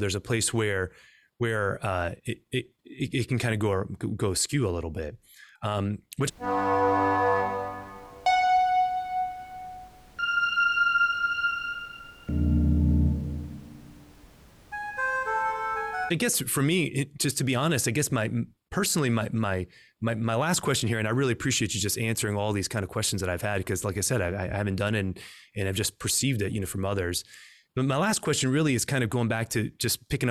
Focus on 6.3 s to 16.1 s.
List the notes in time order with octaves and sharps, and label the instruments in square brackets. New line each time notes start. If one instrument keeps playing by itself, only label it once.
[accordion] G2 B3
[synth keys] F#5
[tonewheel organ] F6
D#2 C#3 F3 G#3 A#3 D4
[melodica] G#5
C5
A4
G#5
F#5